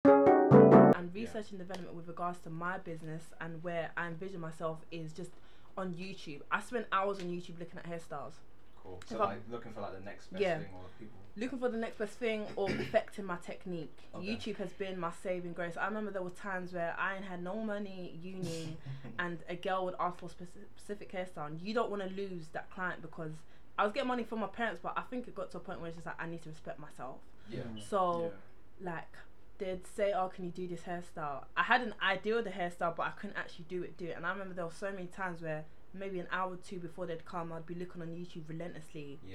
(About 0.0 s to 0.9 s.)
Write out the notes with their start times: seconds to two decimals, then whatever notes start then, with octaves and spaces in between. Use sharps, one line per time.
0.05 C#4 G#4
0.26 D#4 F#4 G4
0.51 C#3 G3 A3 B3 B4
0.71 G3 A#3 C4 E4 F#4 A4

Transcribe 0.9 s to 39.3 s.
And yeah. research and development with regards to my business and where I envision myself is just on YouTube. I spend hours on YouTube looking at hairstyles. Cool. if So I'm- like looking for like the next best Yeah. thing or people. looking for the next best thing or perfecting my technique. Okay. YouTube has been my saving grace. I remember there were times where I had no money, uni, and a girl would ask for a specific hairstyle, and you don't want to lose that client because I was getting money from my parents, but I think it got to a point where it's just like I need to respect myself. Yeah. Mm. So, Yeah. like, they'd say, "Oh, can you do this hairstyle?" I had an idea of the hairstyle, but I couldn't actually do it. Do it, and I remember there were so many times where maybe an hour or two before they'd come, I'd be looking on YouTube relentlessly Yeah.